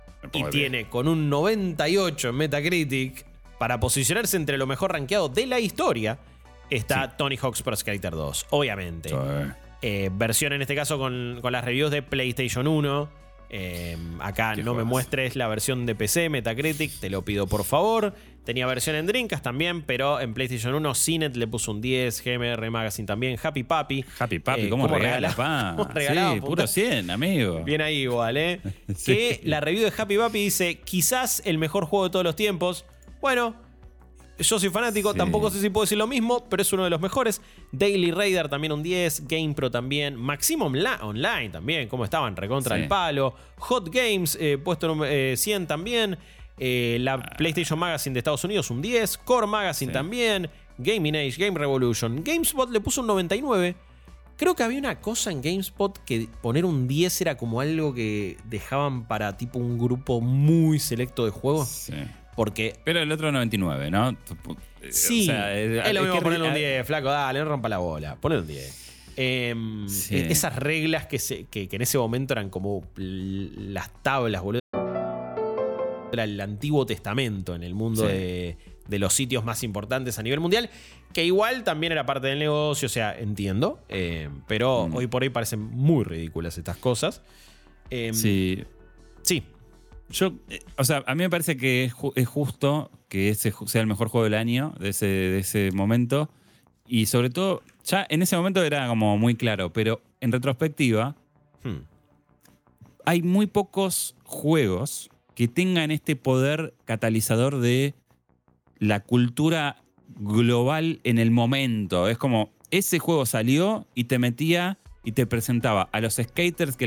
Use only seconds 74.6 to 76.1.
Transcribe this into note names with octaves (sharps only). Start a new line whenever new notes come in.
B1 B2 F#3 D5
E5
A4
C5
C5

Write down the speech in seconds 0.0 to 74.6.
Y tiene con un 98 en Metacritic para posicionarse entre lo mejor rankeado de la historia. Está Tony Hawk's Pro Skater 2, obviamente. Eh, versión en este caso con, con las reviews de PlayStation 1. Eh, acá no me muestres la versión de PC, Metacritic, te lo pido por favor. Tenía versión en Dreamcast también, pero en PlayStation 1 Cinet le puso un 10, GMR Magazine también, Happy Papi. Happy Papi, Eh, ¿cómo, regala, cómo regalaba sí, puro 100, amigo. Bien ahí igual, ¿eh? Sí. Que la review de Happy Papi dice, quizás el mejor juego de todos los tiempos. Bueno, yo soy fanático, Sí. tampoco sé si puedo decir lo mismo, pero es uno de los mejores. Daily Raider también un 10, GamePro también, Maximum La- Online también, ¿cómo estaban? Recontra Sí. el palo. Hot Games, eh, puesto número- eh, 100 también. Eh, la PlayStation Magazine de Estados Unidos un 10, Core Magazine Sí. también, Gaming Age, Game Revolution. GameSpot le puso un 99. Creo que había una cosa en GameSpot que poner un 10 era como algo que dejaban para tipo un grupo muy selecto de juegos. Sí. Porque Pero el otro 99, ¿no? sí, O sea, es, es lo mismo que- ponerle un 10, flaco, dale, no rompa la bola, poner un 10. Em, Sí. e- Esas reglas que, se- que- que en ese momento eran como las tablas, boludo,